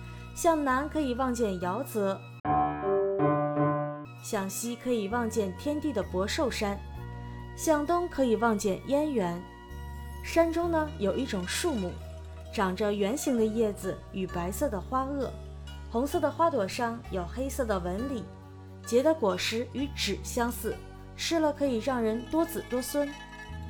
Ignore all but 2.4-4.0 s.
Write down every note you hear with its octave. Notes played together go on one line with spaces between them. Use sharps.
D2
G3
D3
D3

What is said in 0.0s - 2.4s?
向南可以望见尧泽。